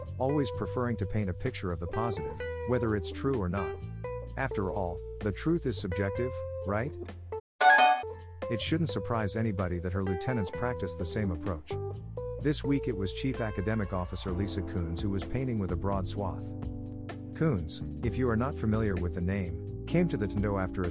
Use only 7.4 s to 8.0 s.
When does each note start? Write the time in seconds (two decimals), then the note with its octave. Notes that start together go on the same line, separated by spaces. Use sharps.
7.61 D4 F#5
7.69 G#5
7.78 D#5 F#5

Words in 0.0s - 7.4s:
always preferring to paint a picture of the positive, whether it's true or not. After all, the truth is subjective, right?